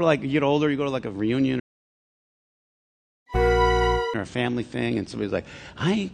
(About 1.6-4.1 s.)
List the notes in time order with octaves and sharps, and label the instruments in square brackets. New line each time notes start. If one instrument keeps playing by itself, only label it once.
[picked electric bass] A#1 [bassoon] F#4 [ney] A#4 [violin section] B5